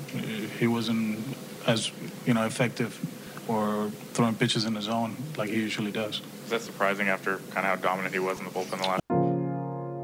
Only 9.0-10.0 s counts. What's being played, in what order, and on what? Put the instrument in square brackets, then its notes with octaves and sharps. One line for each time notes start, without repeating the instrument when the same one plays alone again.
[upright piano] C#3 F3 A#3 F4